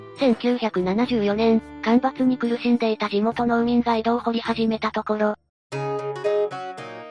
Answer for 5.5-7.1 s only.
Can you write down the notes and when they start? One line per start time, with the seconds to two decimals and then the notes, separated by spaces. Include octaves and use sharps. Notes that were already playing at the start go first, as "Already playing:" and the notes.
5.72 C#3 D#4 G#4
5.99 C#3
6.16 F#4
6.24 F#3 D#4 G#4
6.51 F#3 C#4 F#4
6.77 A#2 A#3 D#4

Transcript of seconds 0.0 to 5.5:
1974年、干ばつに苦しんでいた地元農民が井戸を掘り始めたところ、